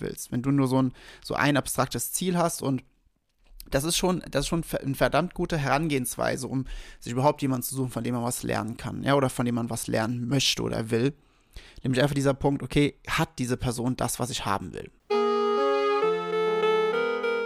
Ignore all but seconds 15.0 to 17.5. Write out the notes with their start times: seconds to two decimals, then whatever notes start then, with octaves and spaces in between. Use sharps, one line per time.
15.11 A#3 G#4
15.57 C#4
16.02 F3 A4
16.33 A4
16.48 G#3
16.63 A4
16.93 B3 A#4
17.24 A#4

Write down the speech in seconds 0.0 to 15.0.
willst, wenn du nur so ein, so ein abstraktes Ziel hast und das ist schon, das ist schon eine verdammt gute Herangehensweise, um sich überhaupt jemanden zu suchen, von dem man was lernen kann, ja, oder von dem man was lernen möchte oder will. Nämlich einfach dieser Punkt, okay, hat diese Person das, was ich haben will?